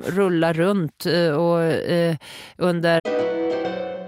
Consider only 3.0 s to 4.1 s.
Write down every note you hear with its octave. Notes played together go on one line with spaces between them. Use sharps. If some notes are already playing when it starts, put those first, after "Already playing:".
D4 D#4 F#4 G4 B4 D#5
F#3 B3 E4 F#4
B3 C#4 D#4 E4 G4 C5
F#2 F#3 C5 D5 F#5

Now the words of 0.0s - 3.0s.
rullar runt eh, och, eh, under